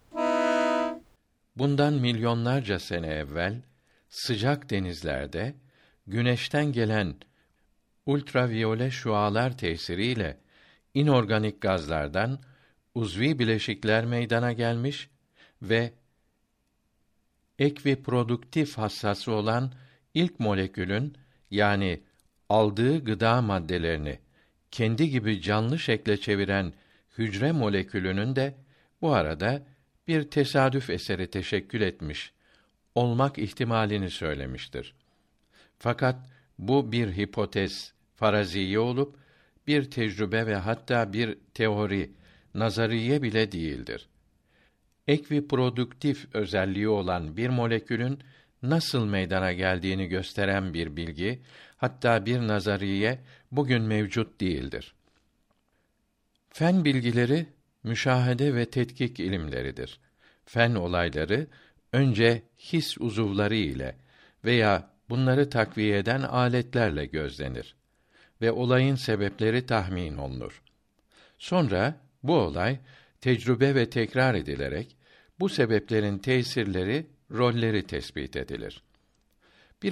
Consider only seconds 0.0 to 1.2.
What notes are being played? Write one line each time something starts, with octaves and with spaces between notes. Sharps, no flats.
B3 D#4 E4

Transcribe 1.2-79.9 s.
bundan milyonlarca sene evvel sıcak denizlerde güneşten gelen ultraviyole şualar tesiriyle inorganik gazlardan uzvi bileşikler meydana gelmiş ve ekviproduktif hassası olan ilk molekülün yani aldığı gıda maddelerini kendi gibi canlı şekle çeviren hücre molekülünün de bu arada bir tesadüf eseri teşekkül etmiş olmak ihtimalini söylemiştir. Fakat bu bir hipotez, faraziye olup bir tecrübe ve hatta bir teori, nazariye bile değildir. Ekviproduktif özelliği olan bir molekülün nasıl meydana geldiğini gösteren bir bilgi, hatta bir nazariye bugün mevcut değildir. Fen bilgileri müşahede ve tetkik ilimleridir. Fen olayları önce his uzuvları ile veya bunları takviye eden aletlerle gözlenir ve olayın sebepleri tahmin olunur. Sonra bu olay tecrübe ve tekrar edilerek bu sebeplerin tesirleri, rolleri tespit edilir. Bir